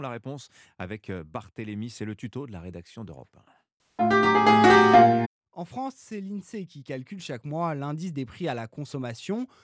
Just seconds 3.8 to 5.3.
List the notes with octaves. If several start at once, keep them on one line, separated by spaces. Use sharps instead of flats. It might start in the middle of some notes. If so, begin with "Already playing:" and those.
A2 F4
G4
F#3 G4
G#4
A2 G#4
F#4
F#3 G4
A#2 F4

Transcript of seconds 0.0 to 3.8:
La réponse avec euh, Barthélémy, c'est le tuto de la rédaction d'Europe 1.